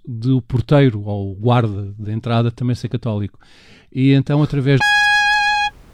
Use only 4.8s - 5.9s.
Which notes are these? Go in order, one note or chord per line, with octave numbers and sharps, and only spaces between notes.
G#5 G#6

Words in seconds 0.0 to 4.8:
de o porteiro ou guarda da entrada também ser católico. E então, através